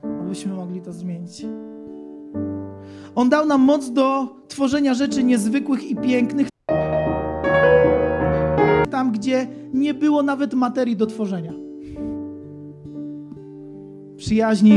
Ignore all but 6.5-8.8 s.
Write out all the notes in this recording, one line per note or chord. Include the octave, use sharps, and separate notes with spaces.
D#2 D#3 F#3 D#5
D#5
D#2 D#3 F#3
D#2 D#3 F#3 C#5
C#5
B4
D#2 D#3 F#3
D#2 D#3 F#3
D#2 D#3 F#3 G#4
A#4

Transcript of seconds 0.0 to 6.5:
abyśmy mogli to zmienić. On dał nam moc do tworzenia rzeczy niezwykłych i pięknych